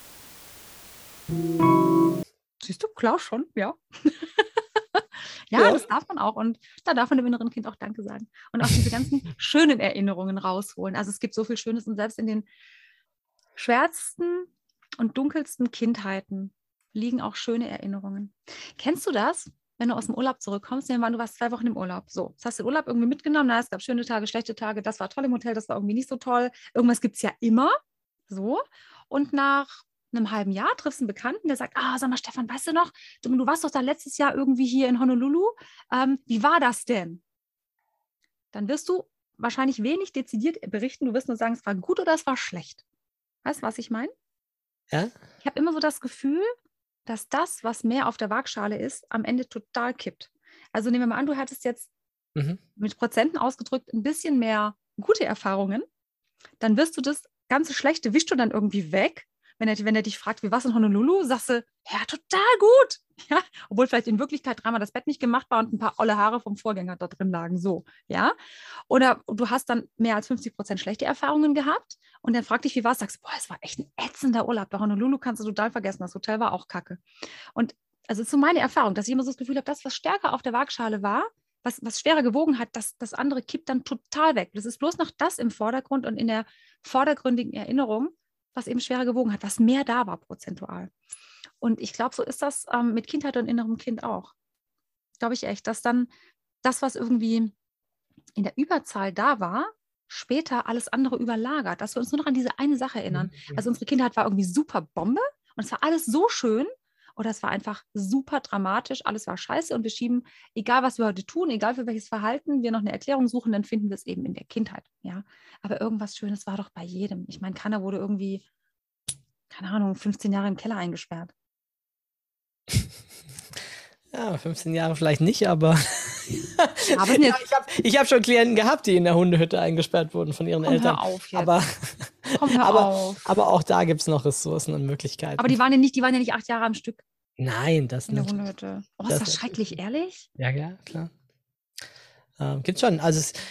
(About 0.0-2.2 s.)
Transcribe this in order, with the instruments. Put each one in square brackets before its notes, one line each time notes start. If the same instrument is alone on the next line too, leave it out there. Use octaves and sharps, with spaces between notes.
[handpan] E3 F4
[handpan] C#3 F#3 D#4 [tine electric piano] E4 C#6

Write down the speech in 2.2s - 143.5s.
Siehst du, klar, schon, ja. Ja, ja, das darf man auch. Und da darf man dem inneren Kind auch Danke sagen. Und auch diese ganzen schönen Erinnerungen rausholen. Also es gibt so viel Schönes und selbst in den schwärzesten und dunkelsten Kindheiten liegen auch schöne Erinnerungen. Kennst du das? Wenn du aus dem Urlaub zurückkommst, nehmen wir an, du warst zwei Wochen im Urlaub. So, jetzt hast du den Urlaub irgendwie mitgenommen, na, es gab schöne Tage, schlechte Tage, das war toll im Hotel, das war irgendwie nicht so toll. Irgendwas gibt es ja immer. So. Und nach einem halben Jahr triffst einen Bekannten, der sagt, ah, sag mal, Stefan, weißt du noch, du, du warst doch da letztes Jahr irgendwie hier in Honolulu. Ähm, wie war das denn? Dann wirst du wahrscheinlich wenig dezidiert berichten. Du wirst nur sagen, es war gut oder es war schlecht. Weißt du, was ich meine? Ja. Ich habe immer so das Gefühl, dass das, was mehr auf der Waagschale ist, am Ende total kippt. Also nehmen wir mal an, du hattest jetzt mhm. mit Prozenten ausgedrückt ein bisschen mehr gute Erfahrungen. Dann wirst du das ganze Schlechte, wischst du dann irgendwie weg wenn er, wenn er dich fragt, wie war es in Honolulu, sagst du, ja, total gut. Ja, obwohl vielleicht in Wirklichkeit dreimal das Bett nicht gemacht war und ein paar olle Haare vom Vorgänger da drin lagen, so, ja. Oder du hast dann mehr als 50 Prozent schlechte Erfahrungen gehabt und dann fragt dich, wie war es, sagst du, boah, es war echt ein ätzender Urlaub. Bei Honolulu kannst du total vergessen, das Hotel war auch kacke. Und also ist so meine Erfahrung, dass ich immer so das Gefühl habe, das, was stärker auf der Waagschale war, was, was schwerer gewogen hat, das, das andere kippt dann total weg. Das ist bloß noch das im Vordergrund und in der vordergründigen Erinnerung was eben schwerer gewogen hat, was mehr da war prozentual. Und ich glaube, so ist das ähm, mit Kindheit und innerem Kind auch. Glaube ich echt, dass dann das, was irgendwie in der Überzahl da war, später alles andere überlagert, dass wir uns nur noch an diese eine Sache erinnern. Mhm. Also unsere Kindheit war irgendwie super Bombe und es war alles so schön oder es war einfach super dramatisch, alles war scheiße und wir schieben, egal was wir heute tun, egal für welches Verhalten wir noch eine Erklärung suchen, dann finden wir es eben in der Kindheit. Ja, aber irgendwas Schönes war doch bei jedem. Ich meine, keiner wurde irgendwie, keine Ahnung, 15 Jahre im Keller eingesperrt. Ja, 15 Jahre vielleicht nicht, aber, Aber ja, ich habe hab schon Klienten gehabt, die in der Hundehütte eingesperrt wurden von ihren Komm, hör Eltern. auf jetzt. Aber, Komm, aber, auf. aber auch da gibt es noch Ressourcen und Möglichkeiten. Aber die waren ja nicht, die waren ja nicht acht Jahre am Stück Nein, das nicht. Oh, Das ist das schrecklich, ehrlich? Ja, ja, klar. Ähm, gibt schon. Also es,